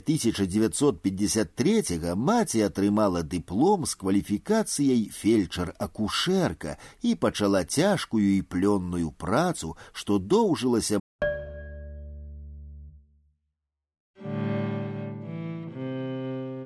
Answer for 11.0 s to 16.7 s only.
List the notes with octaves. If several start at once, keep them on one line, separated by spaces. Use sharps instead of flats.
D2 D5
A2 D3 G3
E3
C3